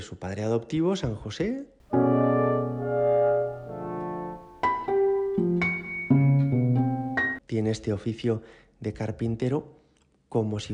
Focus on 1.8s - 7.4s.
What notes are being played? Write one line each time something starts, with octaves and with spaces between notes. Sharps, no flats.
B2 G#3 C#4 A4 D5
G#4 D5 F5
D3 F3 A3
B5
G4
F3
C#7
C#3
B2
C4
A#6